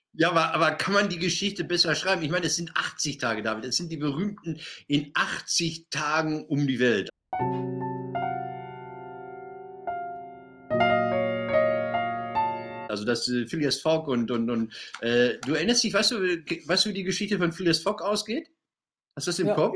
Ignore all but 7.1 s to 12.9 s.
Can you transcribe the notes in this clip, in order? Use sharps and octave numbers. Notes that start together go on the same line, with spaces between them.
F#5
C3 F#3 A5
A5
F5
F#5
F5
A#2 F#3 D#5
F5
D#5
C#5
C#5
D#5
F5
A5